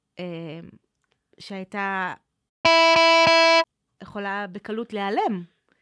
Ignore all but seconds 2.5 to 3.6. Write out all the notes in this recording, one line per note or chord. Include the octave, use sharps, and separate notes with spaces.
E4
E4
E4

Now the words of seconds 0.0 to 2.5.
אה, שהייתה